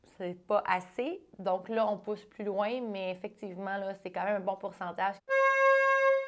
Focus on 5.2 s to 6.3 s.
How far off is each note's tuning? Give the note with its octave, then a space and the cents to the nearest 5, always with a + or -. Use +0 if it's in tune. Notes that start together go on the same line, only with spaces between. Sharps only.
C#5 -45